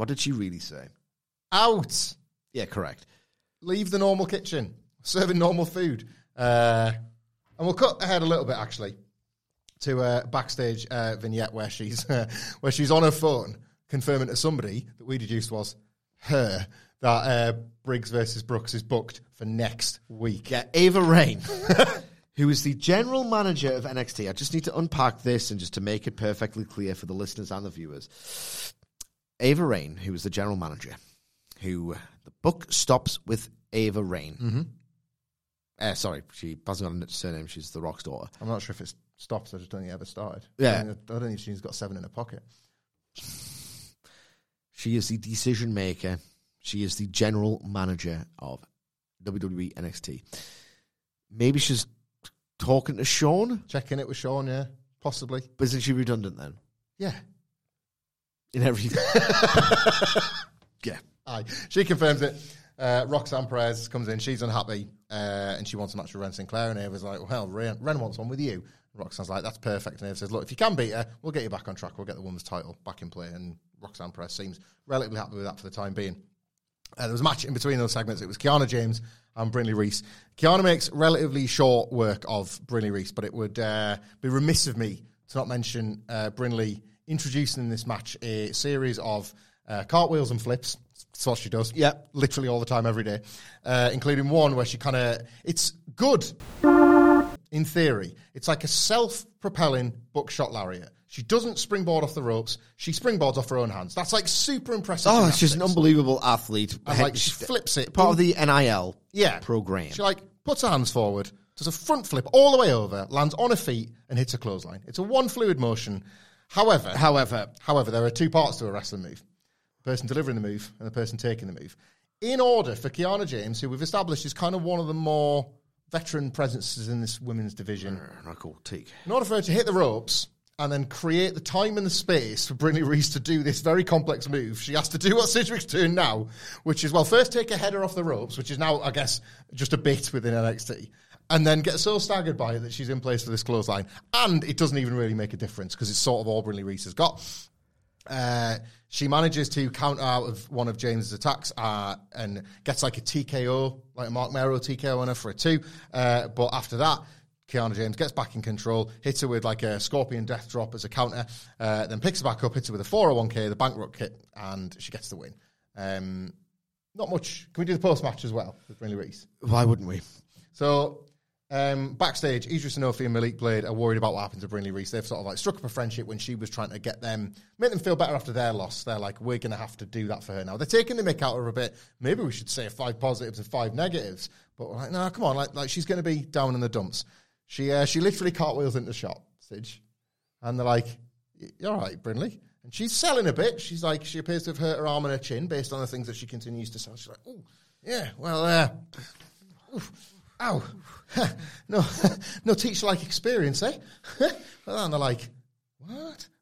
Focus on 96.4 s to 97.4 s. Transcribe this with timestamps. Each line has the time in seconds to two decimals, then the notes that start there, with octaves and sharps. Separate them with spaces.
96.64 D4 F4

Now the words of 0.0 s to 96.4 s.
What did she really say? Out! Yeah, correct. leave the normal kitchen, serving normal food. Uh, and we'll cut ahead a little bit actually to a backstage uh, vignette where she's uh, where she's on her phone confirming to somebody that we deduced was her that uh, Briggs versus Brooks is booked for next week. Yeah, Ava Raine, who is the general manager of NXT. I just need to unpack this and just to make it perfectly clear for the listeners and the viewers. Ava Raine, who is the general manager, who the book stops with Ava Raine. Mm-hmm. Uh, sorry, she hasn't got a surname. She's the Rock's daughter. I'm not sure if it stops. I just don't think it ever started. Yeah. I don't, think, I don't think she's got seven in her pocket. She is the decision maker. She is the general manager of WWE NXT. Maybe she's talking to Shawn, Checking it with Shawn, yeah, possibly. but isn't she redundant then? Yeah. In every. yeah. Aye. She confirms it. Uh, Roxanne Perez comes in. She's unhappy uh, and she wants a match with Wren Sinclair. And Ava's like, well, Wren, Wren wants one with you. Roxanne's like, that's perfect. And Ava says, look, if you can beat her, we'll get you back on track. We'll get the women's title back in play. And Roxanne Perez seems relatively happy with that for the time being. Uh, there was a match in between those segments. It was Kiana James and Brinley Reece. Kiana makes relatively short work of Brinley Reece, but it would uh, be remiss of me to not mention uh, Brinley introducing in this match a series of uh, cartwheels and flips. That's what she does. Yep. Literally all the time, every day. Uh, including one where she kind of, it's good